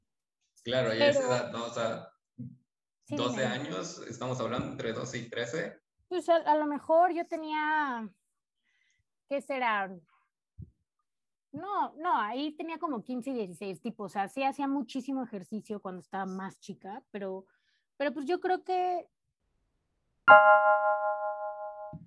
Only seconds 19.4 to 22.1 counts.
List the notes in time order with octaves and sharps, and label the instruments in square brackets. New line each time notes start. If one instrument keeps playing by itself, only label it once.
[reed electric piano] D#5 G#5 C6 F6